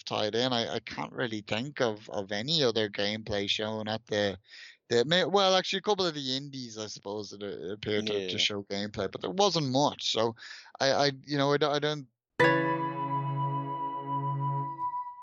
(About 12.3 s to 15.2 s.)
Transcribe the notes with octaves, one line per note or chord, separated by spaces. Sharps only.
C#3 E3 B4 C#5 B5 A6 B6